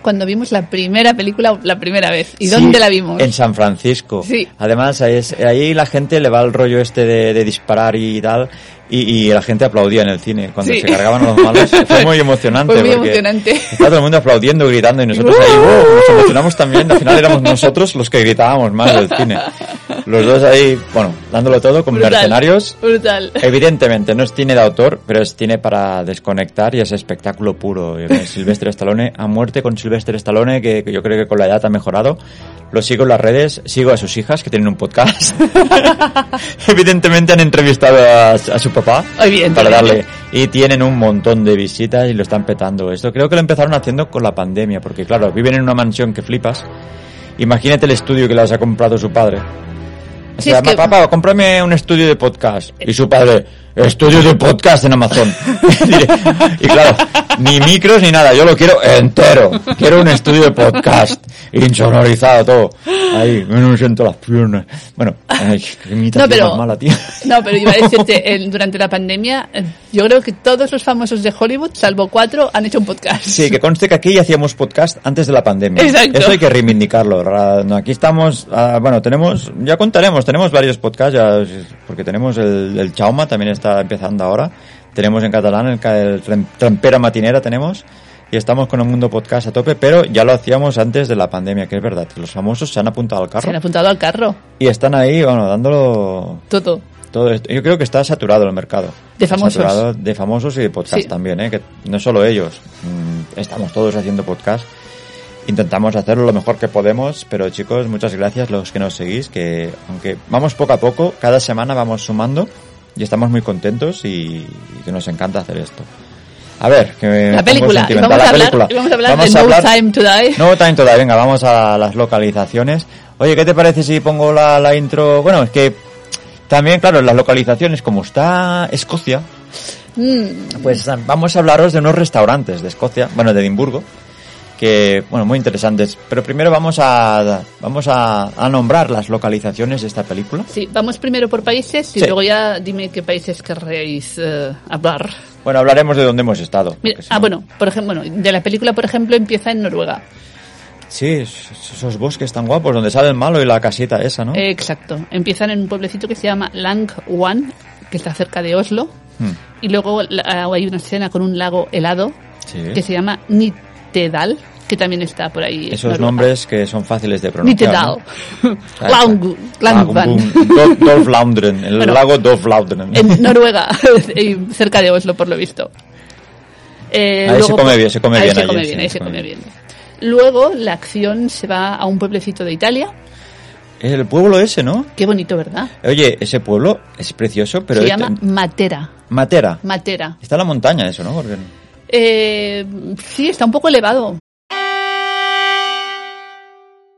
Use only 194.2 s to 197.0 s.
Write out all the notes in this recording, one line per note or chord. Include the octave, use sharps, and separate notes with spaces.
G4 F#5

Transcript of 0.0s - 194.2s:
cuando vimos la primera película, la primera vez. ¿Y dónde Sí, la vimos? En San Francisco. Sí. Además, ahí, es- ahí la gente le va el rollo este de, de disparar y tal. Y, y la gente aplaudía en el cine cuando Sí. se cargaban los malos. Fue muy emocionante. Fue muy emocionante. Estaba todo el mundo aplaudiendo, gritando y nosotros ahí ¡wow! nos emocionamos también. Al final éramos nosotros los que gritábamos más del cine. Los dos ahí, bueno, dándolo todo con Brutal. mercenarios. Brutal. Evidentemente, no es cine de autor, pero es cine para desconectar y es espectáculo puro. Silvestre Stallone, a muerte con Silvestre Stallone, que, que yo creo que con la edad ha mejorado. Lo sigo en las redes, sigo a sus hijas, que tienen un podcast. Evidentemente han entrevistado a, a su papá para darle... Y tienen un montón de visitas y lo están petando. Esto creo que lo empezaron haciendo con la pandemia, porque claro, viven en una mansión que flipas. Imagínate el estudio que les ha comprado su padre. O Sí, sea, es que- papá, cómprame un estudio de podcast. Y su padre, estudio de podcast en Amazon. y claro, ni micros ni nada, yo lo quiero entero. Quiero un estudio de podcast. Insonorizado todo. Ahí, me siento las piernas. Bueno, ay, qué No, pero- mala, tío. No, pero iba a decirte, el- durante la pandemia, eh, yo creo que todos los famosos de Hollywood, salvo cuatro, han hecho un podcast. Sí, que conste que aquí hacíamos podcast antes de la pandemia. Exacto. Eso hay que reivindicarlo. Aquí estamos, ah, bueno, tenemos, ya contaremos, tenemos varios podcasts, ya, porque tenemos el, el Chauma, también está empezando ahora. Tenemos en catalán el, el Tram- Trampera Matinera, tenemos. Y estamos con el mundo podcast a tope, pero ya lo hacíamos antes de la pandemia, que es verdad, que los famosos se han apuntado al Se carro han apuntado al carro. y están ahí, bueno, dándolo Todo. todo esto. Yo creo que está saturado el mercado. De Está famosos. saturado de famosos y de podcast Sí. también, ¿eh? Que no solo ellos. Mm, Estamos todos haciendo podcast. Intentamos hacerlo lo mejor que podemos, pero chicos, muchas gracias los que nos seguís, que aunque vamos poco a poco, cada semana vamos sumando y estamos muy contentos y, y que nos encanta hacer esto. A ver, que me La película. Vamos, La a hablar, película. vamos a hablar Vamos de a No hablar- Time to Die. no time to die. Venga, vamos a las localizaciones. Oye, ¿qué te parece si pongo la, la intro? Bueno, es que también, claro, las localizaciones, como está Escocia, Mm, pues vamos a hablaros de unos restaurantes de Escocia, bueno, de Edimburgo, que, bueno, muy interesantes. Pero primero vamos a, vamos a, a nombrar las localizaciones de esta película. sí, vamos primero por países y Sí. luego ya dime qué países querréis eh, hablar. Bueno, hablaremos de dónde hemos estado. Mira, si ah, no- bueno, por ejemplo, bueno, de la película, por ejemplo, empieza en Noruega. Sí, es- esos bosques tan guapos, donde sale el malo y la casita esa, ¿no? Exacto. Empiezan en un pueblecito que se llama Langwan, que está cerca de Oslo. Hmm, Y luego hay una escena con un lago helado sí. que se llama Nittedal, que también está por ahí. Esos Noruega. nombres que son fáciles de pronunciar. ¿no? Lang- Langvan. Do- Dolflaundren, el Bueno, lago Dolflaundren. En Noruega, cerca de Oslo, por lo visto. Eh, Ahí se come bien, se come ahí bien se allí, come sí, bien, ahí se come bien. bien. Luego la acción se va a un pueblecito de Italia. El pueblo ese, ¿no? Qué bonito, ¿verdad? Oye, ese pueblo es precioso, pero se este- llama Matera. Matera. Matera. Está en la montaña eso, ¿no? Porque Eh, sí, está un poco elevado,